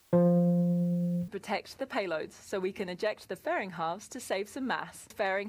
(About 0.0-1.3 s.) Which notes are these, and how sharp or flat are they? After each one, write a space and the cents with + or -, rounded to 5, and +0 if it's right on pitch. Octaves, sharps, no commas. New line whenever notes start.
F3 +0 C5 +0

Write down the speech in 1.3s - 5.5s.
protect the payloads, so we can eject the fairing halves to save some mass. Fairing